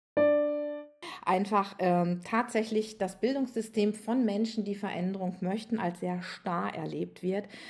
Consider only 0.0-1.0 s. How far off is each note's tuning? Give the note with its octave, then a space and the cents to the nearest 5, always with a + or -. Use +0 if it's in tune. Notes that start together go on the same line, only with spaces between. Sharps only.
D4 +0 D5 +5